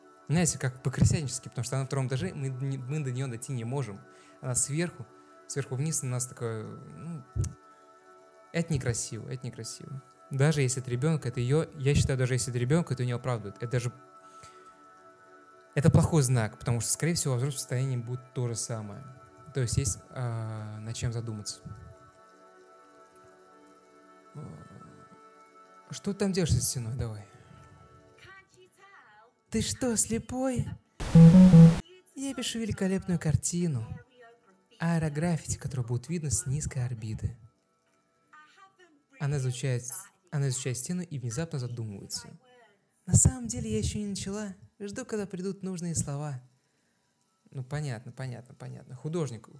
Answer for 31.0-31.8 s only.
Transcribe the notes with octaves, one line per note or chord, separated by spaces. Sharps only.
E3
F#3
E3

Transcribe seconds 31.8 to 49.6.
Я пишу великолепную картину. Аэрограффити, которую будет видно с низкой орбиты. Она изучает, она изучает стену и внезапно задумывается. На самом деле я еще не начала. Жду, когда придут нужные слова. Ну, понятно, понятно, понятно. Художник.